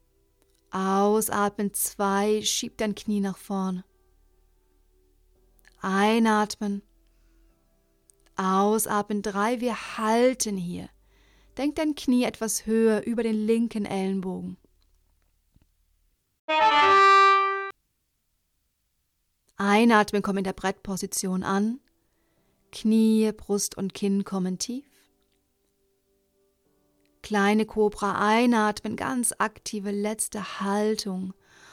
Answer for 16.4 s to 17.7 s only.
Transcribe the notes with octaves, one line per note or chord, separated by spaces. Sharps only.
D#4
A4
D4
G4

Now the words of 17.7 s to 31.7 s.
Einatmen, komm in der Brettposition an. Knie, Brust und Kinn kommen tief. Kleine Kobra einatmen, ganz aktive letzte Haltung.